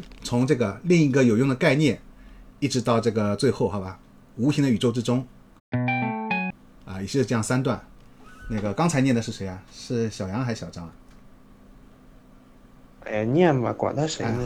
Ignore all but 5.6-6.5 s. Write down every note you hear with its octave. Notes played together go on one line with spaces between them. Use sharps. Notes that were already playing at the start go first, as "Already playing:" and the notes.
B2
G5
A3
F#3 G#5